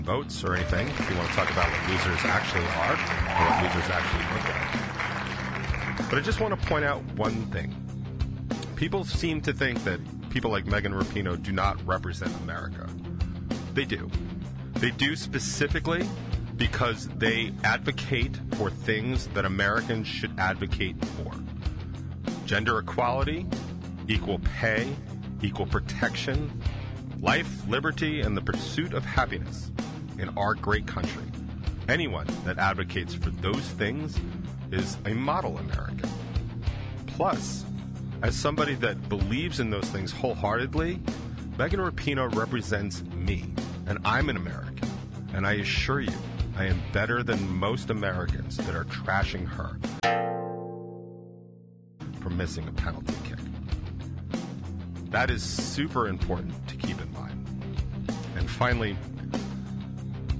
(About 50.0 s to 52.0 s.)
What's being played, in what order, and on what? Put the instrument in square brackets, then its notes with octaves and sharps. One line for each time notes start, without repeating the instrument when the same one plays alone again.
[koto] A#2 F3 C4 F4 A4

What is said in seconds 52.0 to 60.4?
for missing a penalty kick. That is super important to keep in mind. And finally,